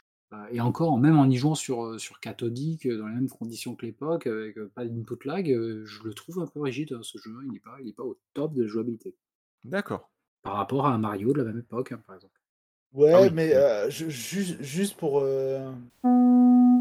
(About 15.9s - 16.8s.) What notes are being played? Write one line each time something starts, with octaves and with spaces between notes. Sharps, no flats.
B3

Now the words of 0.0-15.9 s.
Euh, Et encore, même en y jouant sur, euh, sur cathodique, euh, dans les mêmes conditions que l'époque, avec pas d'input lag, je le trouve un peu rigide, hein, ce jeu. Il n'est pas, il est pas au top de la jouabilité. D'accord. Par rapport à un Mario de la même époque, hein, par exemple. Ouais, Ah oui. mais euh, je- juste, juste pour, euh,